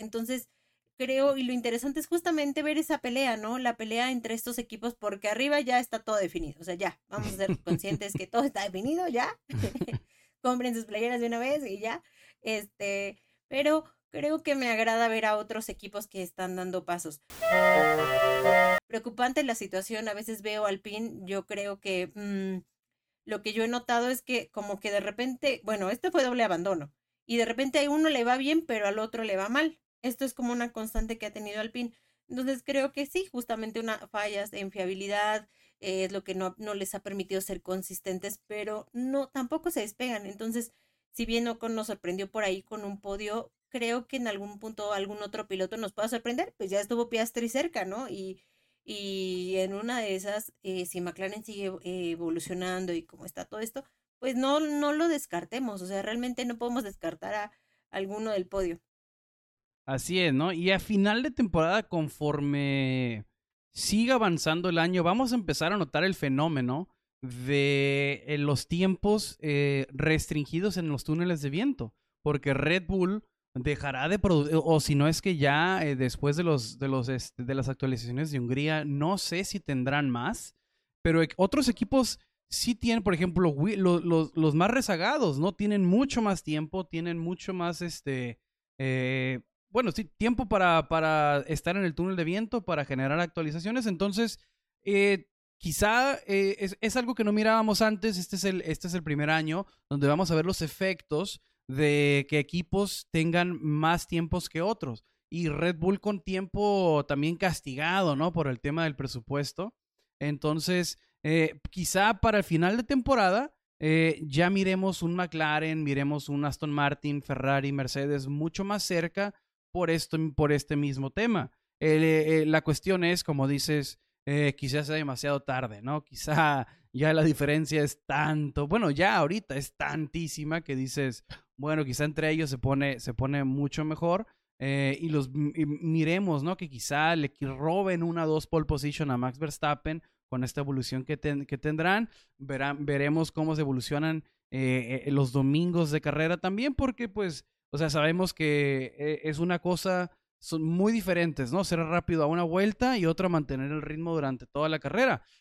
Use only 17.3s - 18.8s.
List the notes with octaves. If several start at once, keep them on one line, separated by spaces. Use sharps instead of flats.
E5
F#3 D#5 F5
D#3
C3 D5 E5
C3
F#3 D#5 F5